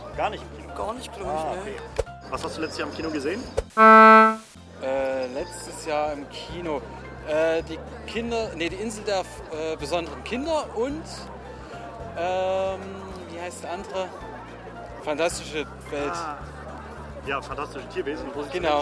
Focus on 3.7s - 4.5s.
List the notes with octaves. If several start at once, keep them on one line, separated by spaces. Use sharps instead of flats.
A3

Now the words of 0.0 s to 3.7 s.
Gar nicht im Kino? Gar nicht, glaube ich, ah, okay. Was hast du letztes Jahr im Kino gesehen?